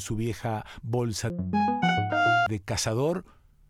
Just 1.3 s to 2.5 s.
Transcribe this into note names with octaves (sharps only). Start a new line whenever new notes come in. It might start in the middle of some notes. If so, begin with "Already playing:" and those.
Already playing: F3
F#2
G#3 G#5
B3
F3 F#5
G#2
D#4 F5
A#2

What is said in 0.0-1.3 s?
su vieja bolsa